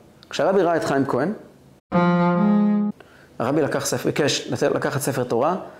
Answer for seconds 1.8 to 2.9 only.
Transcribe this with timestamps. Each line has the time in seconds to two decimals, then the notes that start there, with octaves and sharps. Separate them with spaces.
1.92 F3
2.36 G#3